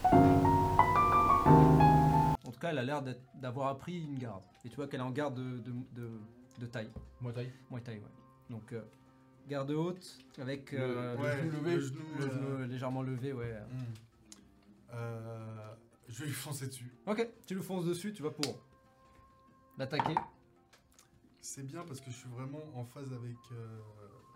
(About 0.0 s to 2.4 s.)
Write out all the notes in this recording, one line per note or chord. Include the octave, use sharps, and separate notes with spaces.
F#5
G#1 F#2 C#3 F#3 F5
A#5
B5
D6
D6
C#6
D2 C3 D#3 A5
G#5
A5